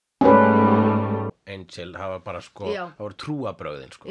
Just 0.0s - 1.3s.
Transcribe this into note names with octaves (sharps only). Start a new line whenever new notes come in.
G#2 G3 A3 C#4 B4